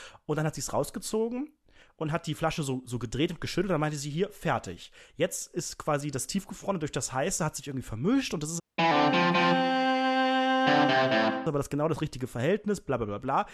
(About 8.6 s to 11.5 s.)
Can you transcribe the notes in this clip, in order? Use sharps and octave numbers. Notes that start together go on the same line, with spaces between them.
E3
D3 C4
F3
F3 C4
D3
C3
A2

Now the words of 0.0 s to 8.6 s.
und dann hat sie es rausgezogen und hat die Flasche so, so gedreht und geschüttelt. Dann meinte sie, hier, fertig. Jetzt ist quasi das Tiefgefrorene durch das Heiße hat sich irgendwie vermischt und das ist